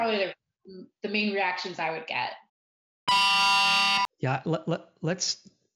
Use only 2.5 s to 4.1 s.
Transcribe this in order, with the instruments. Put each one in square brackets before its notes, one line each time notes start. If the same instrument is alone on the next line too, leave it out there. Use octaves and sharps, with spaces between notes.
[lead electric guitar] G5 B5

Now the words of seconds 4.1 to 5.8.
Yeah, let, let, let's